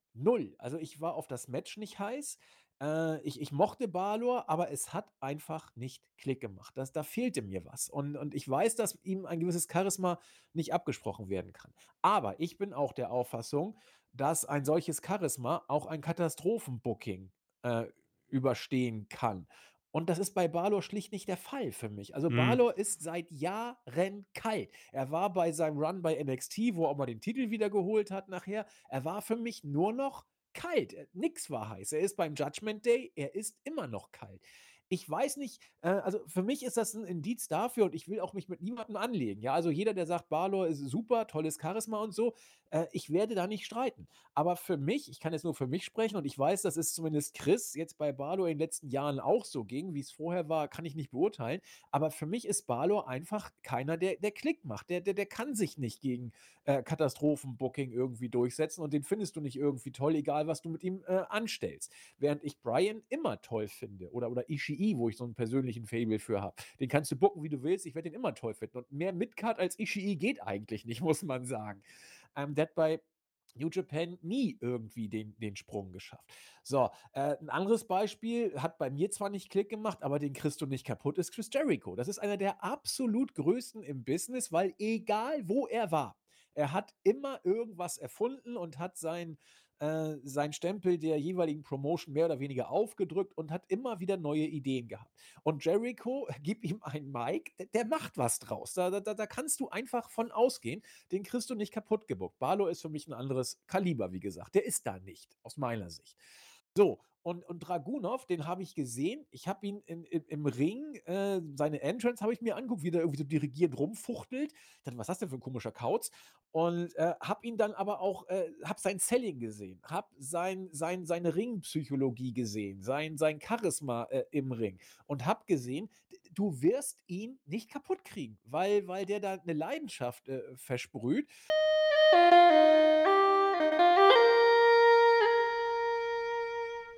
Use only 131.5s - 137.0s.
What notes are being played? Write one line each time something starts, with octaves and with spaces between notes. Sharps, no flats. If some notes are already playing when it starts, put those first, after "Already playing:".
Already playing: D#5
D5
D#5
F4
F4
D#4
G4
F4
D#4
D#4
F4
G4
C5
A#4
G#4
A#4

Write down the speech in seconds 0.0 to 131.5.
Null. Also ich war auf das Match nicht heiß. Äh, ich, ich mochte Balor, aber es hat einfach nicht Klick gemacht. Das, da fehlte mir was. Und, und ich weiß, dass ihm ein gewisses Charisma nicht abgesprochen werden kann. Aber ich bin auch der Auffassung, dass ein solches Charisma auch ein Katastrophenbooking äh, überstehen kann. Und das ist bei Balor schlicht nicht der Fall für mich. Also Mhm. Balor ist seit Jahren kalt. Er war bei seinem Run bei NXT, wo er auch mal den Titel wieder geholt hat nachher. Er war für mich nur noch kalt. Äh, Nix war heiß. Er ist beim Judgment Day, er ist immer noch kalt. Ich weiß nicht, äh, also für mich ist das ein Indiz dafür und ich will auch mich mit niemandem anlegen. Ja, also jeder, der sagt, Balor ist super, tolles Charisma und so, äh, ich werde da nicht streiten. Aber für mich, ich kann jetzt nur für mich sprechen und ich weiß, dass es zumindest Chris jetzt bei Balor in den letzten Jahren auch so ging, wie es vorher war, kann ich nicht beurteilen. Aber für mich ist Balor einfach keiner, der, der Klick macht. Der, der, der kann sich nicht gegen äh, Katastrophenbooking irgendwie durchsetzen und den findest du nicht irgendwie toll, egal was du mit ihm äh, anstellst. Während ich Brian immer toll finde oder, oder Ishii, wo ich so einen persönlichen Fable für habe. Den kannst du booken, wie du willst, ich werde den immer toll finden. Und mehr Midcard als Ishii geht eigentlich nicht, muss man sagen. Ähm, der hat bei New Japan nie irgendwie den, den Sprung geschafft. So, äh, ein anderes Beispiel hat bei mir zwar nicht Klick gemacht, aber den kriegst du nicht kaputt, ist Chris Jericho. Das ist einer der absolut größten im Business, weil egal wo er war, er hat immer irgendwas erfunden und hat sein, äh, sein Stempel der jeweiligen Promotion mehr oder weniger aufgedrückt und hat immer wieder neue Ideen gehabt. Und Jericho, gib ihm ein Mic, der, der macht was draus. Da, da, da kannst du einfach von ausgehen. Den kriegst du nicht kaputt gebuckt. Barlow ist für mich ein anderes Kaliber, wie gesagt. Der ist da nicht, aus meiner Sicht. So, und, und Dragunov, den habe ich gesehen. Ich habe ihn in, in, im Ring, äh, seine Entrance habe ich mir angeguckt, wie der irgendwie so dirigierend rumfuchtelt. Ich dachte, was ist das denn für ein komischer Kauz? Und äh, habe ihn dann aber auch, äh, habe sein Selling gesehen, habe sein, sein, seine Ringpsychologie gesehen, sein, sein Charisma äh, im Ring und habe gesehen, du wirst ihn nicht kaputt kriegen, weil, weil der da eine Leidenschaft äh, versprüht.